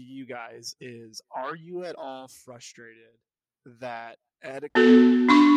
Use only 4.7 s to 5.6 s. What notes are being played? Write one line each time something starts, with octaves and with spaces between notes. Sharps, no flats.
B3 F#4 A4
D4 C6 C#6